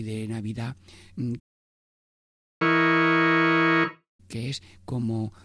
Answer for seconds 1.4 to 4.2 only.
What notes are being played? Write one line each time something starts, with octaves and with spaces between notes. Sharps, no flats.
E3 E4 A#4 D#5 C#6